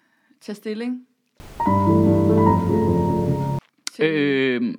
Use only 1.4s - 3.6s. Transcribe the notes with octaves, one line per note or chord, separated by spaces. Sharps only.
A#5
G2 B5
E3 A3
G2
E3 A3
B5
F2 A#5
C#3 F3 A3
F2
C#3 F3 A3
C#2